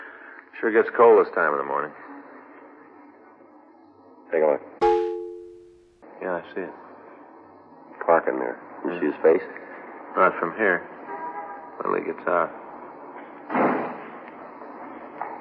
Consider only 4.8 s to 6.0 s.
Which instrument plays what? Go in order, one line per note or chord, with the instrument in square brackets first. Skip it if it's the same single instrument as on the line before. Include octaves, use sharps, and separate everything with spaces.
[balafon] F4 A4 G#5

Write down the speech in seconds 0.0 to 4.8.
Sure gets cold this time of the morning. Take a look.